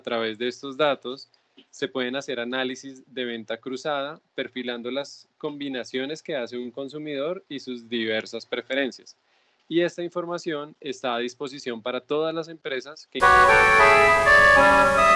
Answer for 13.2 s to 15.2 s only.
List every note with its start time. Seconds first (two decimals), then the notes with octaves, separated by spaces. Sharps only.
13.22 F#4 G4 B4 C#5
13.48 A4 C#5 G5
13.79 G#4 E5 B5
14.26 C#5 D5
14.56 G3 C#4 G#5
14.97 E5 D#6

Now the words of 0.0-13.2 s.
través de estos datos, se pueden hacer análisis de venta cruzada, perfilando las combinaciones que hace un consumidor y sus diversas preferencias. Y esta información está a disposición para todas las empresas que